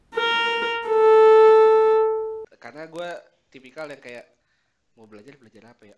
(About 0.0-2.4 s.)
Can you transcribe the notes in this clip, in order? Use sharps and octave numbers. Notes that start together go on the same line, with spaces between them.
A#4
A4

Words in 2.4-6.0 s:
Karena gue tipikal yang kayak mau belajar belajar apa ya?